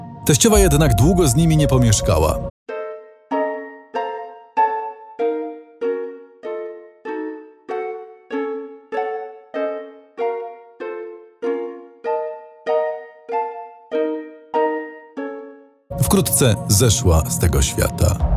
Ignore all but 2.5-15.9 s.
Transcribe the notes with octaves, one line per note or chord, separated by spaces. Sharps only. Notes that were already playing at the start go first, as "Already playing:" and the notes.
A4 C5 D#5
C#4 A4 D#5 A#5
A4 C5 F5 A#5
A4 C#5 F#5 A5
D#4 A#4 F5
C#4 F#4 A#4
F4 A4 D#5
D#4 F#4 A4
F#4 A4 C5 F#5
C#4 A4 C#5
A4 C#5 F#5
C#4 A4 C5 D#5
F#4 A#4 F5 A#5
F4 A4 C5
C#4 F4 A#4
A#4 D#5 A5
A#4 D#5 F#5 A#5
A#4 F5 A5
D#4 A#4 D#5
D#4 A#4 D#5 A#5
C#4 A4 C#5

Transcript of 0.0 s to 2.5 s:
Teściowa jednak długo z nimi nie pomieszkała.